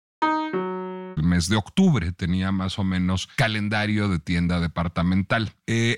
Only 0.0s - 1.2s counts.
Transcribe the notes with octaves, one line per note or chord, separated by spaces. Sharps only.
D#4
F#3